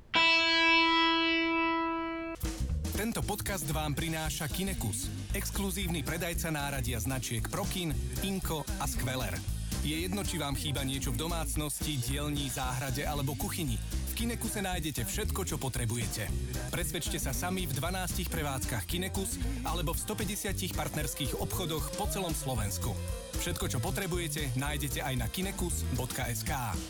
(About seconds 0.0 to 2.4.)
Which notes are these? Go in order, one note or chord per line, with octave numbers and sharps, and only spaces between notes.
E4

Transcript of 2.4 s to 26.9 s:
Tento podcast vám prináša Kinekus, exkluzívny predajca náradia značiek Prokin, Inko a Skveler. Je jedno, či vám chýba niečo v domácnosti, dielni, záhrade alebo kuchyni. V Kinekuse nájdete všetko, čo potrebujete. Presvedčte sa sami v 12 prevádzkach Kinekus alebo v 150 partnerských obchodoch po celom Slovensku. Všetko, čo potrebujete, nájdete aj na kinekus.sk.